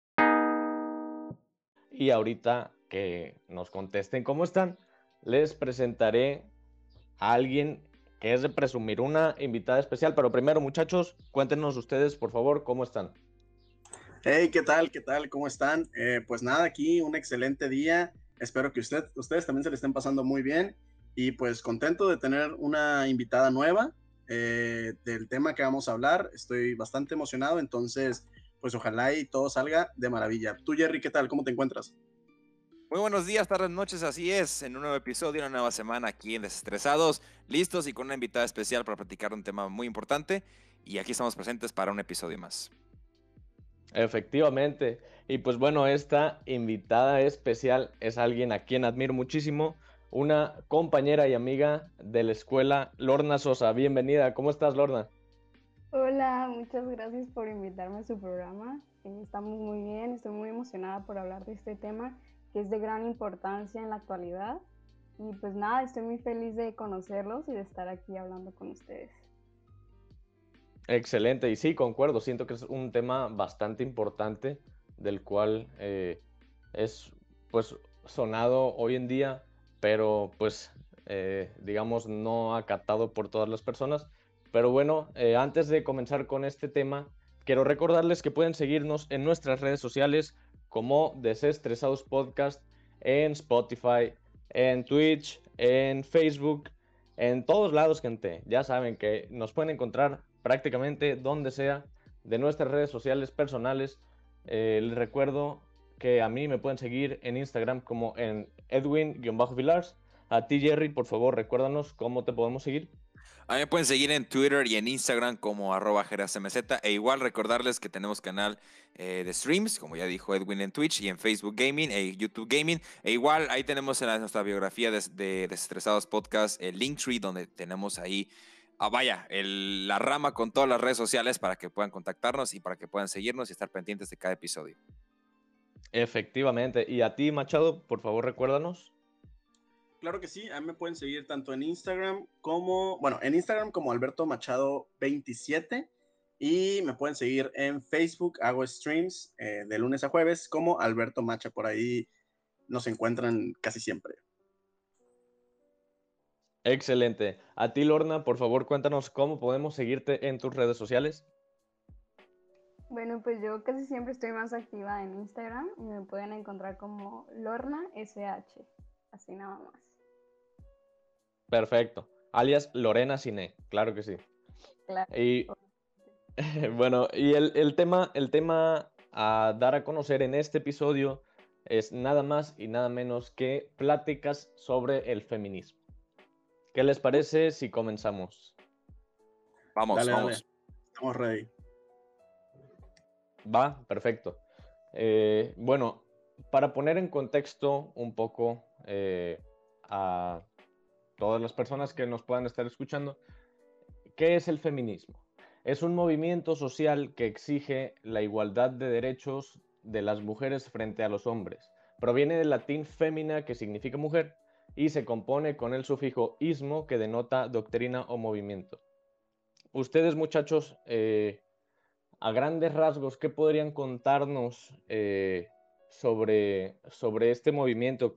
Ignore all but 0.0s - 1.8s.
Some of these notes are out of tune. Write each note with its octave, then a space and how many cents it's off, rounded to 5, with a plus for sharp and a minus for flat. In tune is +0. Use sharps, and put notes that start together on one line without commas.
B3 -35 D#4 +0 G#4 -10